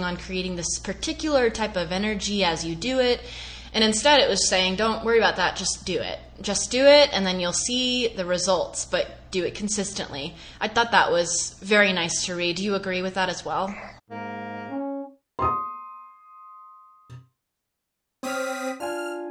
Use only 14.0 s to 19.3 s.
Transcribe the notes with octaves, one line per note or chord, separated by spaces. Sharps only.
G#2 A#3
C#4
C6 D#6
C4 C#5 D#6 F6 B6
D4 F4 G#5 F6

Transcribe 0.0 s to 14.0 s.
on creating this particular type of energy as you do it. And instead, it was saying, don't worry about that, just do it. Just do it, and then you'll see the results, but do it consistently. I thought that was very nice to read. Do you agree with that as well?